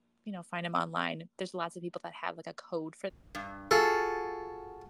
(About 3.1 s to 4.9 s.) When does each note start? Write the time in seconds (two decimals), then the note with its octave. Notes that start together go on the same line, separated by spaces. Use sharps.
3.35 G2
3.71 F4 F#4 G#4 A4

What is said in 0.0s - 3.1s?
you know find them online there's lots of people that have like a code for